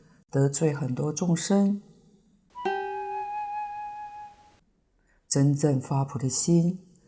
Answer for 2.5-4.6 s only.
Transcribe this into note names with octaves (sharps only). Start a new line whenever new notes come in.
B5
G4 G#5